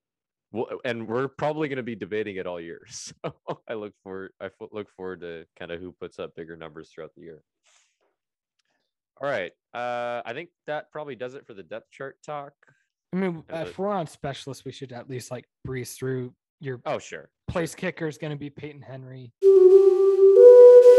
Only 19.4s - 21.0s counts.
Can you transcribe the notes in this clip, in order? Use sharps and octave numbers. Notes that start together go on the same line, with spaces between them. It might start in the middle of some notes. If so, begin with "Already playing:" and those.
G4
F#4
G4
B4
B4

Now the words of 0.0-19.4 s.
Well, and we're probably going to be debating it all year. So I look forward. I look forward to kind of who puts up bigger numbers throughout the year. All right. Uh, I think that probably does it for the depth chart talk. I mean, Yeah, if we're on specialists, we should at least like breeze through your Oh, sure. place kicker is going to be Peyton Henry.